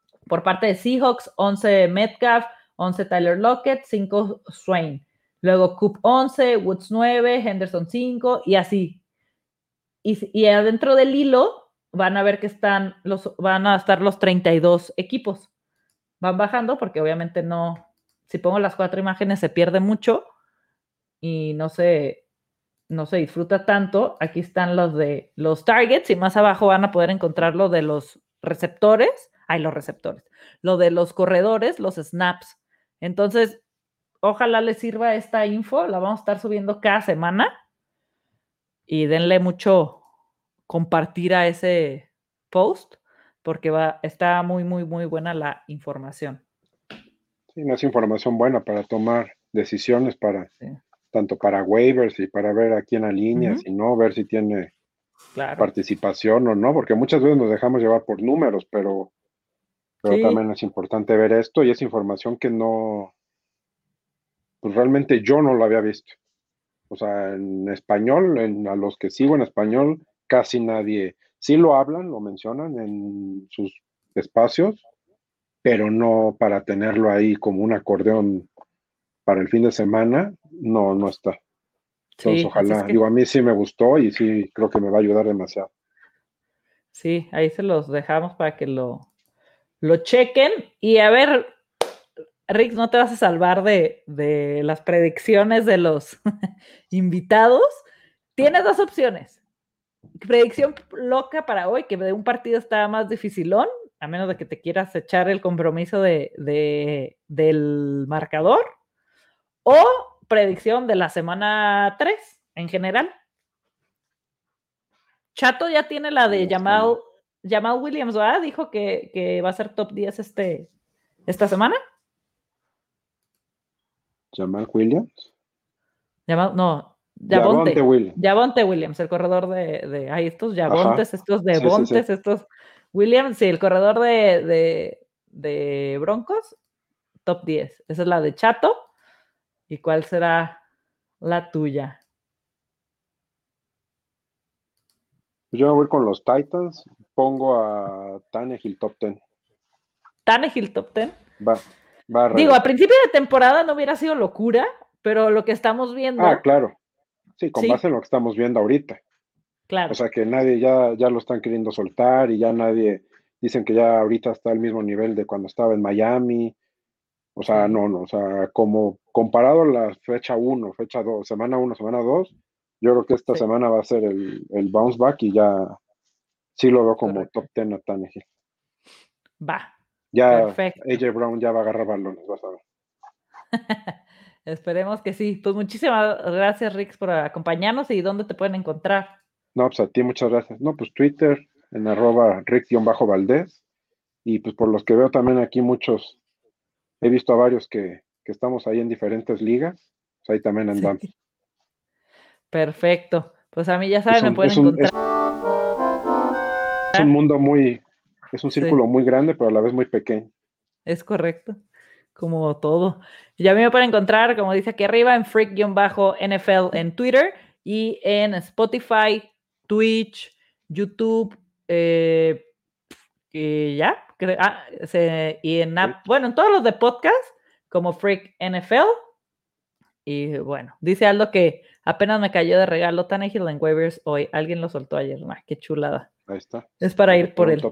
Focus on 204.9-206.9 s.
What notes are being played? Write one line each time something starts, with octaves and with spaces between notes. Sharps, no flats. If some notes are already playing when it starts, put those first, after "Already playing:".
A3 D4 F#4 G4 A4
G3 G#3 A#4
C4 E4 F4 C5
B3 C4 D4 D#4 F4 A4
C5 F#5